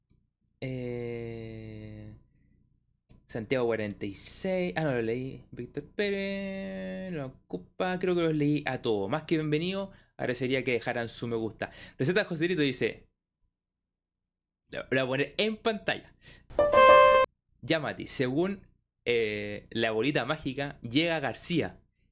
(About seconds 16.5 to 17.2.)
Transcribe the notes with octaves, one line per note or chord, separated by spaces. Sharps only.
D5
C5 D5
D5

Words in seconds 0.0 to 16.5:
Eh... Santiago 46. Ah, no lo leí. Víctor Pérez. Lo ocupa. Creo que los leí a todos. Más que bienvenido. Agradecería que dejaran su me gusta. Receta Joselito dice. Lo voy a poner en pantalla.